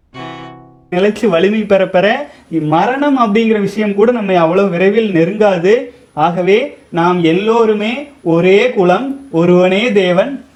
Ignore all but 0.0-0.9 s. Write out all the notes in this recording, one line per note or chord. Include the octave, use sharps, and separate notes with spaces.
C3 E3 F#4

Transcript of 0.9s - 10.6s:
நிலைச்சு வலிமை பெற பெற மரணம் அப்படிங்கிற விஷயம் கூட நம்மை அவ்வளவு விரைவில் நெருங்காது. ஆகவே நாம் எல்லோருமே ஒரே குலம் ஒருவனே தேவன்